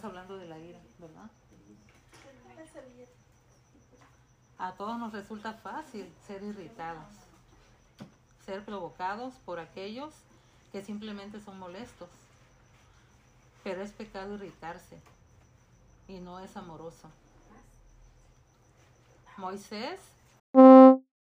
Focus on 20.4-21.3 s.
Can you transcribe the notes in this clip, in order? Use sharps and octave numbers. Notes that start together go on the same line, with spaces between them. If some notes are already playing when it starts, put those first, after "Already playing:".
C4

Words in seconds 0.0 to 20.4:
hablando de la ira, ¿verdad? A todos nos resulta fácil ser irritados, ser provocados por aquellos que simplemente son molestos. Pero es pecado irritarse y no es amoroso. Moisés